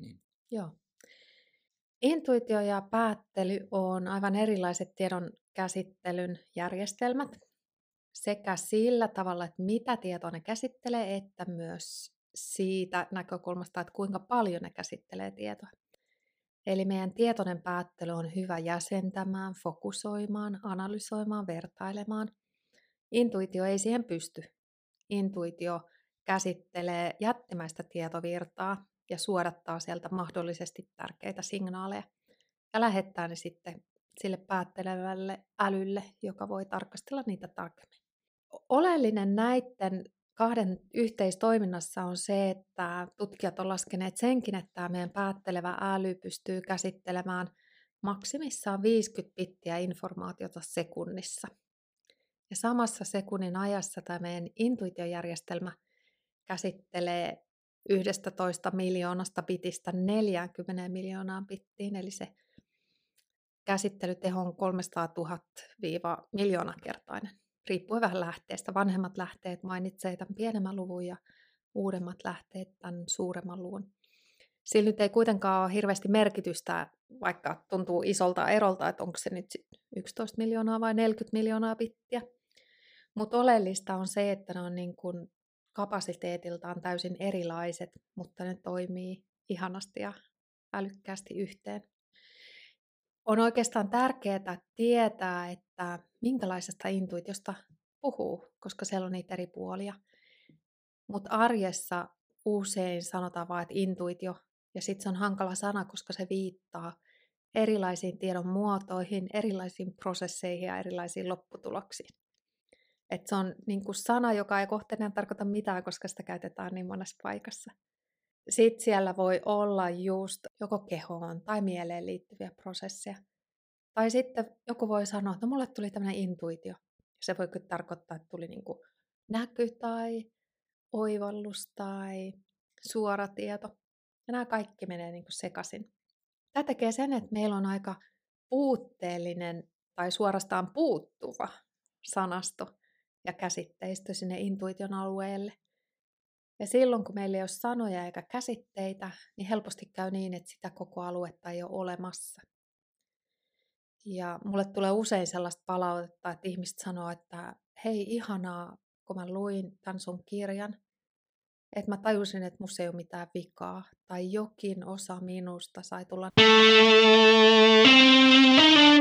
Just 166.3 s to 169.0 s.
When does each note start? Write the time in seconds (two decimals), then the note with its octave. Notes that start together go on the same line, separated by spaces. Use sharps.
166.38 A3
167.85 C4
168.58 D#4
168.76 D4